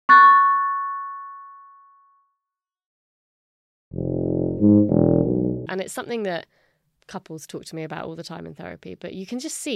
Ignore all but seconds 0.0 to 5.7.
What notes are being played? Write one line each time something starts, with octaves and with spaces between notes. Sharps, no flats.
C#6 F#6 A6
F1
G#2
E1
B1